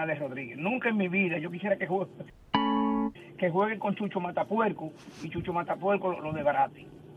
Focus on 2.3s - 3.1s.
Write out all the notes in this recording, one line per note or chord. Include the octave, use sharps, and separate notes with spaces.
A3 C#4 B5